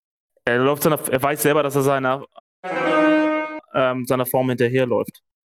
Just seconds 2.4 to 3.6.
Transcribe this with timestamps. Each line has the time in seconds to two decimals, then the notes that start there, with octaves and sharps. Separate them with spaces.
2.64 F#3
2.69 E3
2.75 C4
2.80 E3
2.85 D#4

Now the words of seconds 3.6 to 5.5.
ähm, seiner Form hinterherläuft.